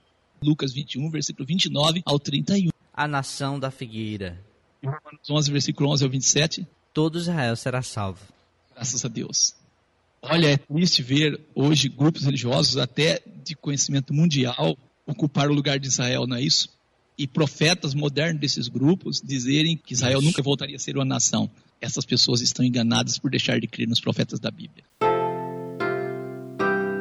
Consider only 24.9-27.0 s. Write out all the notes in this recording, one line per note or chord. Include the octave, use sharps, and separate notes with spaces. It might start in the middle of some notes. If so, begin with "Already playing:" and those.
C3 F3 A4
C3 G3 F4
G2 E3 G3 G4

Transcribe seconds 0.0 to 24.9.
Lucas 21, versículo 29 ao 31. a nação da figueira, Romanos 11, versículo 11 ao 27. todo Israel será salvo. Graças a Deus. Olha, é triste ver hoje grupos religiosos, até de conhecimento mundial, ocupar o lugar de Israel, não é isso? E profetas modernos desses grupos dizerem que Israel nunca voltaria a ser uma nação. Essas pessoas estão enganadas por deixar de crer nos profetas da Bíblia.